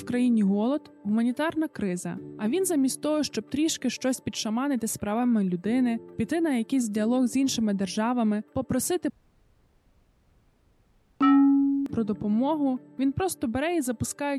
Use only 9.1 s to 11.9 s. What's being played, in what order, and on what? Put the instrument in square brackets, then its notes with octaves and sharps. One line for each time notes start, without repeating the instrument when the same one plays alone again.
[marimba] C#4 E6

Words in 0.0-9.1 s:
країні голод, гуманітарна криза. А він замість того, щоб трішки щось підшаманити справами людини, піти на якийсь діалог з іншими державами, попросити